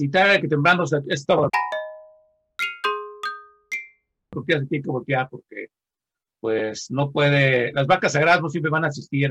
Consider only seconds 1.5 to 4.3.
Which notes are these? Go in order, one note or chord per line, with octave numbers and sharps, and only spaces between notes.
F#5 G#5 A#5 B5 A#6
D#5
F6 C7 C#7 D#7 F7
G#4 C6 D#6 G6
D#6 G6
C7 D7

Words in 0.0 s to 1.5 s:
y tal, que temblando, o sea, la